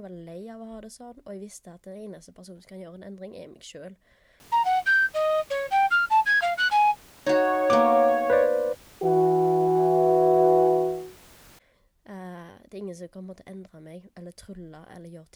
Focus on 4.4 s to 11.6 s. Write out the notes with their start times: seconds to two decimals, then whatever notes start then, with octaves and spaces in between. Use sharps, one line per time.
4.52 A#5
4.65 F#5
4.86 G6
5.14 D#5
5.50 C#5
5.71 G5
5.91 F6
6.10 A5
6.26 G#6
6.42 F5
6.58 F#6
6.71 G#5
7.26 D#4 F#4 C#5
7.70 A#3 B3 D6
8.30 B4 C5 D5
9.03 E3 F#4